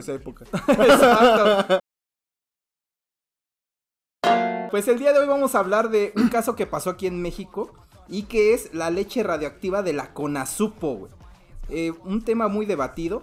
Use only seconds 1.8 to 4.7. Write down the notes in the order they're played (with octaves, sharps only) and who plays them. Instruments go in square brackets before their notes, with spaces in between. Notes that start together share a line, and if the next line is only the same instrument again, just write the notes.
[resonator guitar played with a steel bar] F#3 A3 F5 [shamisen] A#3 F4